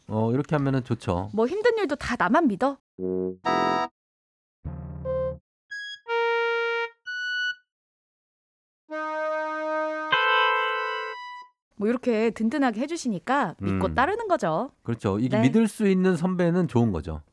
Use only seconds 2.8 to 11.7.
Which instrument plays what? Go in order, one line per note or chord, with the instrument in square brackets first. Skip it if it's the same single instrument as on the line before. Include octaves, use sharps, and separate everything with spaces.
[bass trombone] F#2
[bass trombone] F1 [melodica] B3 E4 A#5
[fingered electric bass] D#2 C#3 F3
[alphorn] C5
[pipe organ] G#6
A#4
F#6
[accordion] D#4
[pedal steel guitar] A4 B4 C5 [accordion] B5